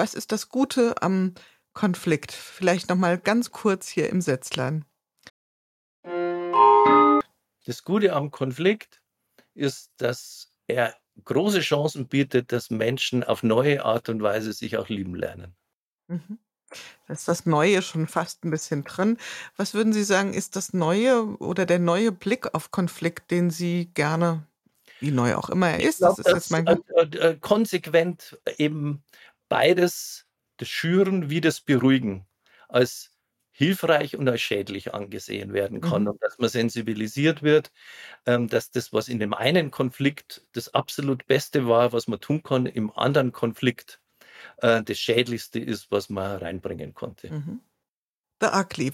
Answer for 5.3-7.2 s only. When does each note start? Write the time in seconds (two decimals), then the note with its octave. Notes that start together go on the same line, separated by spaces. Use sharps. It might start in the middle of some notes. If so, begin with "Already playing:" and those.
6.06 F3
6.53 G#4 A#5 C6
6.86 D4 D#6